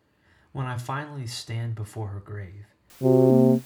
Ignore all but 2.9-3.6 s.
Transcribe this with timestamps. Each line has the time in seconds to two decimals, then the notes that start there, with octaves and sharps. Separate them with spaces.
3.02 C3 F#4
3.30 A#3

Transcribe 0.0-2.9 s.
When I finally stand before her grave,